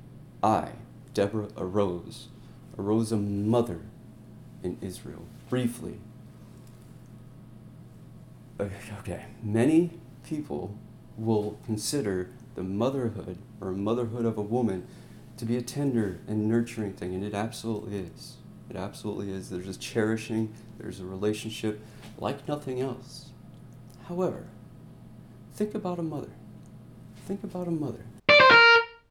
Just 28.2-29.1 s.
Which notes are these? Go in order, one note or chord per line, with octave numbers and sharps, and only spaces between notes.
D5
C5
A#4